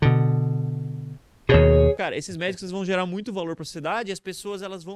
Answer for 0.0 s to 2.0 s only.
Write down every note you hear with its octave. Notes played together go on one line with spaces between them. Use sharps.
B2 D3
D#2 B2 G#4 C#5